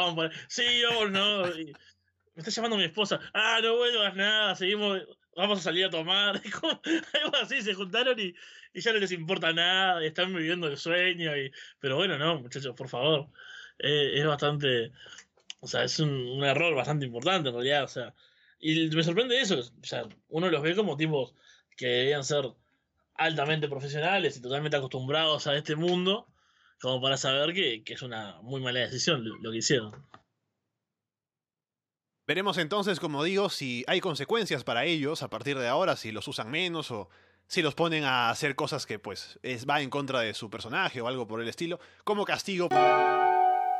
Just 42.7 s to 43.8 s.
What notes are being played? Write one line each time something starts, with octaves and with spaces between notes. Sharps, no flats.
F#4 A4 D#5 F#5 G5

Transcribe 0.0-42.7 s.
vamos por... Sí, yo no. me está llamando mi esposa. Ah, no vuelvas nada, seguimos, vamos a salir a tomar. algo así, se juntaron y, y, ya no les importa nada, y están viviendo el sueño. Y, pero bueno, no, muchachos, por favor. Eh, es bastante. O sea, es un, un, error bastante importante en realidad. O sea, y me sorprende eso. O sea, uno los ve como tipos que debían ser altamente profesionales y totalmente acostumbrados a este mundo como para saber que, es una muy mala decisión lo, que hicieron. Veremos entonces, como digo, si hay consecuencias para ellos a partir de ahora, si los usan menos o si los ponen a hacer cosas que pues es, va en contra de su personaje o algo por el estilo, como castigo